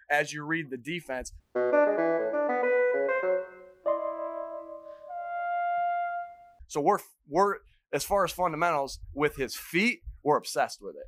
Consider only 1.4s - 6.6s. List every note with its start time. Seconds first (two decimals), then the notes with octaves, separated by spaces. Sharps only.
1.55 B2
1.73 D4
1.86 G#3
1.97 E3
2.18 A2
2.33 D4
2.48 B3
2.63 B4
2.93 C#3
3.08 C5
3.22 F#3
3.86 E4 D5 D#5 C6
5.10 F5